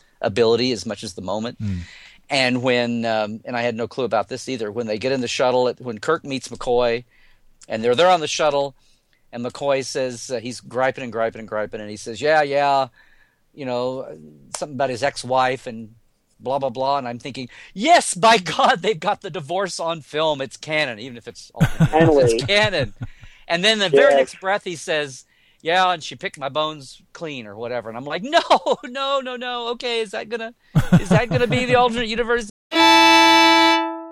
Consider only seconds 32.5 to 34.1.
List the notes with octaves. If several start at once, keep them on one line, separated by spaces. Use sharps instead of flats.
E4 A5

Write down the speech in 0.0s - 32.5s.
ability as much as the moment. Mm. And when um, and I had no clue about this either. When they get in the shuttle, when Kirk meets McCoy, and they're there on the shuttle, and McCoy says uh, he's griping and griping and griping, and he says, "Yeah, yeah." You know, something about his ex-wife, and blah blah blah and i'm thinking yes by god they've got the divorce on film it's canon even if it's it's canon and then the yes. very next breath he says yeah and she picked my bones clean or whatever. And i'm like no no no no. Okay is that gonna is that gonna be the alternate universe?